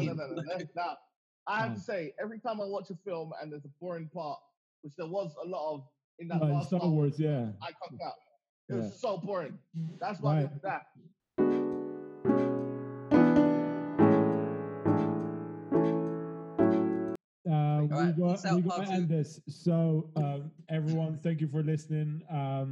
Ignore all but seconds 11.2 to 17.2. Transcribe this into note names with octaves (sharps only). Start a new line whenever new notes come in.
D3 G#3 B3 D4 F#4
B2 G#3 C#4
E3 B3 D4
D4
A2 E3 G#3 C#4
A2 E3 G#3 D4
E3 A3 C#4
A2 F#3 C#4 E4